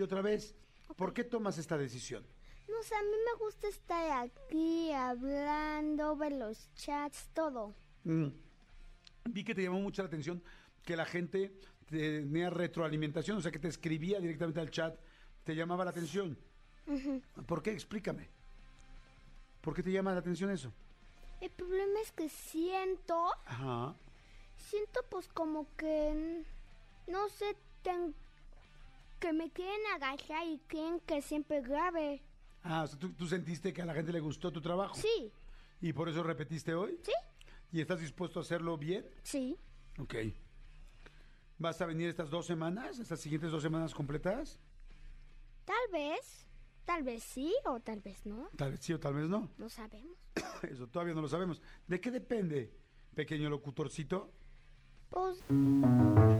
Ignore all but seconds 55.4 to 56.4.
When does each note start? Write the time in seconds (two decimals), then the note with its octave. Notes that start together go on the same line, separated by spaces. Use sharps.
55.49 C#3
55.66 C#3
55.83 B2
55.99 G#2
56.17 A2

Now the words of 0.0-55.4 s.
otra vez. ¿Por qué tomas esta decisión? No sé, a mí me gusta estar aquí hablando, ver los chats, todo. Mm. Vi que te llamó mucho la atención que la gente tenía retroalimentación, o sea, que te escribía directamente al chat, te llamaba la atención. ¿Por qué? Explícame. ¿Por qué te llama la atención eso? El problema es que siento, Ajá. siento pues como que, no sé, ten- que me quieren agachar y quieren que siempre grabe. Ah, o sea, ¿tú, tú sentiste que a la gente le gustó tu trabajo. Sí, ¿Y por eso repetiste hoy? sí, ¿Y estás dispuesto a hacerlo bien? sí. Ok. ¿Vas a venir estas dos semanas, estas siguientes dos semanas completas? Tal vez, tal vez sí o tal vez no, Tal vez sí o tal vez no. no sabemos. Eso todavía no lo sabemos. ¿De qué depende, pequeño locutorcito? Pues